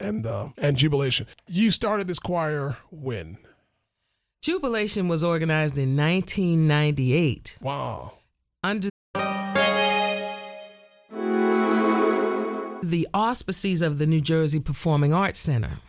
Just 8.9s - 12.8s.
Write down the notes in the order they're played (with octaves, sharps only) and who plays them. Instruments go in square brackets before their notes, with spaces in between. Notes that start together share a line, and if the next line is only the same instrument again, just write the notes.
[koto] G3 D#5
[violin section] G#4 D#5 [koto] C#5 F5
[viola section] A3 C4 E4 F#4 G#4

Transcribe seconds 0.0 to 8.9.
and, uh, and Jubilation. You started this choir when? Jubilation was organized in 1998 Wow. under